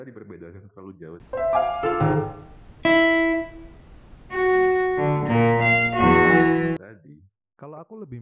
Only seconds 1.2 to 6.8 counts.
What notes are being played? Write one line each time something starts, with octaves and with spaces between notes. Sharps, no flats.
C5 E5
F5 G#5 D6
F4 A4
G#1
E4
F#4
D3
A#2 A#3
F5
E2 F#4
E3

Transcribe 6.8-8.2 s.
tadi. Kalau aku lebih